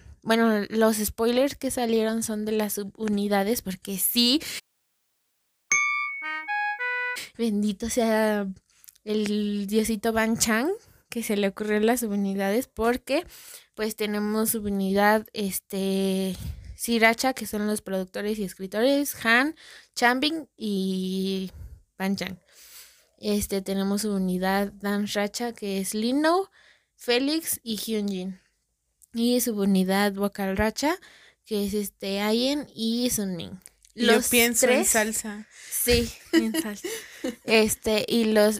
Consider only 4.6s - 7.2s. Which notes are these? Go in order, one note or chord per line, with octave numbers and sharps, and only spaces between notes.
D6 C#7
D#4
G#5
B4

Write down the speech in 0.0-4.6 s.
bueno, los spoilers que salieron son de las subunidades, porque sí,